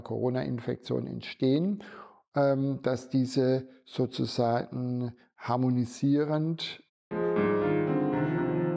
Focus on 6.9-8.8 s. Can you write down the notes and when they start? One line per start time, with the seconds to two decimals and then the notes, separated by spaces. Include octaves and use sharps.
7.11 F3 G#3
7.36 G#2 G3
7.61 D#3 F4
7.87 D3 C4
8.12 C3 D#3
8.25 F3
8.37 C3 D#3
8.49 F3